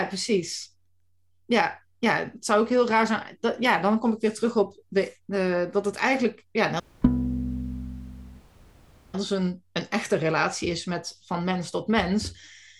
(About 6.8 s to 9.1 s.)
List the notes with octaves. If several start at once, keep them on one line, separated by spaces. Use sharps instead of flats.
C2 B3